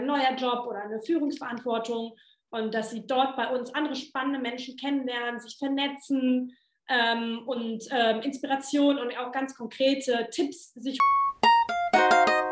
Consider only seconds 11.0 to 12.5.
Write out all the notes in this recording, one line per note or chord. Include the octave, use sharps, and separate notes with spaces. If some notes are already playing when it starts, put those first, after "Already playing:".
Already playing: C#6
A#5
F5
D#4 F#4 C5 F#5
F5
D#5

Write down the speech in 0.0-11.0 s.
ein neuer Job oder eine Führungsverantwortung und dass sie dort bei uns andere spannende Menschen kennenlernen, sich vernetzen, ähm, und ähm, Inspiration und auch ganz konkrete Tipps sich